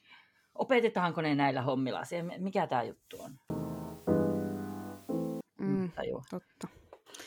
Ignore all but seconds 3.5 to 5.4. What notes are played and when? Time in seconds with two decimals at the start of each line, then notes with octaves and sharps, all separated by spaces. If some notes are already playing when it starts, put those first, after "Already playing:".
Already playing: E2 C3 D#3 A3
4.07 G2 E3 G#3 B3
5.09 E3 A3 C4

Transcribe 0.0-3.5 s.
opetetaanko ne näillä hommilla, siihen, mikä tämä juttu on?